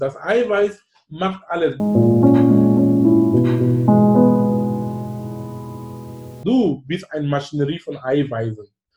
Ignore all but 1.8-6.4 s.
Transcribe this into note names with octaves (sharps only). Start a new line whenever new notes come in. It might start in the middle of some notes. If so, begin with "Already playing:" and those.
Already playing: G#3 D#4
A#2
C#4
G#3
C#4
E4
B2
B2
G#3
B3